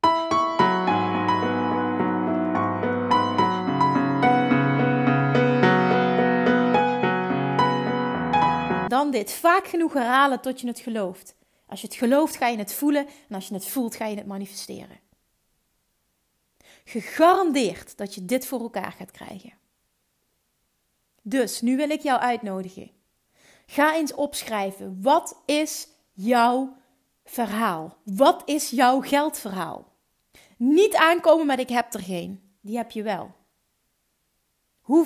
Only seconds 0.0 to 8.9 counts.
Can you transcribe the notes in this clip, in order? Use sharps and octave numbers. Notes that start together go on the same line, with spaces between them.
E4 B5
E4 C#6
F#3 B5
G#2 G#5
G#2
B5
B3
B3
F#3
E4
G#2 C#6
B3
G#2 B5
F#3 B5
C#3
B5
C#3
B3 F#5
C#3
B3
C#3
B3
F#3
B3
B3
B3
B3 G#5
F#3
C#3
B3 B5
B3
E2
G#5
E2 B5
F#3